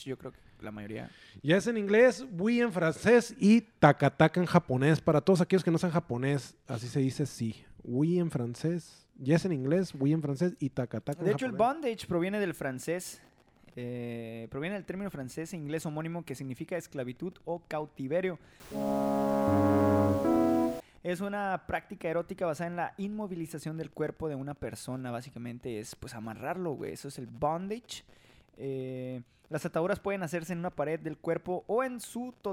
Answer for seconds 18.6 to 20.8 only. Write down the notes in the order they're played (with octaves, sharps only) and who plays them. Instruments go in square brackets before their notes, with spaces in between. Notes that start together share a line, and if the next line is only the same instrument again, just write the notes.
[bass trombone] C#3 [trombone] G#3
[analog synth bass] G2
[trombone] B3 [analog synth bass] E4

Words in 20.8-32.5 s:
Es una práctica erótica basada en la inmovilización del cuerpo de una persona. Básicamente es pues amarrarlo, güey. Eso es el bondage. Eh, las ataduras pueden hacerse en una pared del cuerpo o en, su